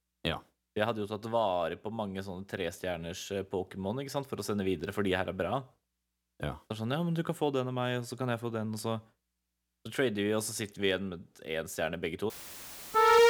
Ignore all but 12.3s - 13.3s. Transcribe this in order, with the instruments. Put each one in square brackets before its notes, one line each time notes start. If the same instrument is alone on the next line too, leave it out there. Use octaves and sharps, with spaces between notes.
[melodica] A4 [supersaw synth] A#4